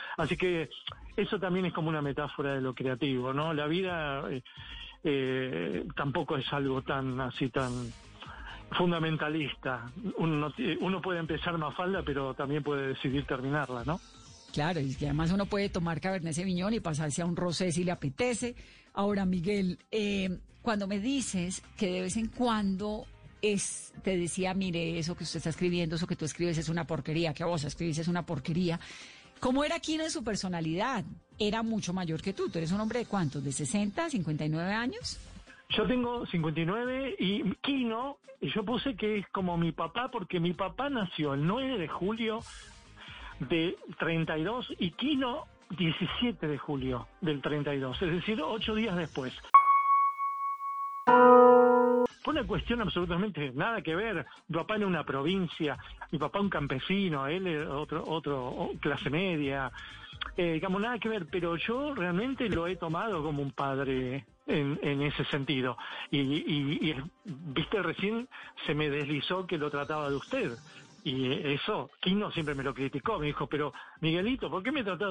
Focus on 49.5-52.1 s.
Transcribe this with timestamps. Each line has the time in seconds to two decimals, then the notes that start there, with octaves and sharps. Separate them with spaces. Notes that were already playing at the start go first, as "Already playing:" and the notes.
49.54 C#6
51.07 B3 A#4 B4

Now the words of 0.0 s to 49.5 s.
Así que eso también es como una metáfora de lo creativo, ¿no? La vida eh, eh, tampoco es algo tan así tan fundamentalista. Uno, uno puede empezar Mafalda, pero también puede decidir terminarla, ¿no? Claro, y que además uno puede tomar Cabernet Sauvignon y pasarse a un rosé si le apetece. Ahora, Miguel, eh, cuando me dices que de vez en cuando es, te decía, mire, eso que usted está escribiendo, eso que tú escribes es una porquería, que vos escribís es una porquería. ¿Cómo era Kino en su personalidad? Era mucho mayor que tú. ¿Tú eres un hombre de cuántos? ¿De 60, 59 años? Yo tengo 59 y y yo puse que es como mi papá, porque mi papá nació el 9 de julio de 32 y Kino 17 de julio del 32, es decir, ocho días después.